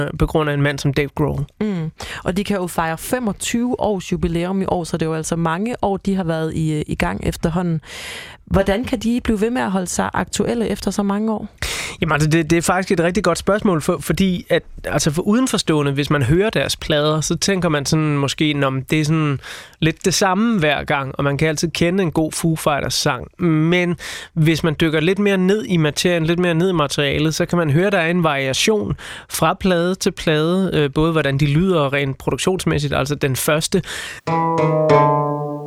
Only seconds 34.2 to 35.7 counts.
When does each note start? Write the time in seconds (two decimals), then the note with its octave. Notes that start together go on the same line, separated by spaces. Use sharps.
34.27 E3
34.58 D#3
34.89 D3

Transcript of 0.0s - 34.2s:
af, på grund af en mand som Dave Grohl. Mm. Og de kan jo fejre 25 års jubilæum i år, så det er jo altså mange år, de har været i, i gang efterhånden. Hvordan kan de blive ved med at holde sig aktuelle efter så mange år? Jamen altså, det, det er faktisk et rigtig godt spørgsmål, for, fordi at, altså for udenforstående, hvis man hører deres plader, så tænker man sådan måske, om det er sådan lidt det samme hver gang, og man kan altid kende en god Foo Fighters sang. Men hvis man dykker lidt mere ned i materien, lidt mere ned i materialet, så kan man høre, der er en variation fra plade til plade, øh, både hvordan de lyder rent produktionsmæssigt, altså den første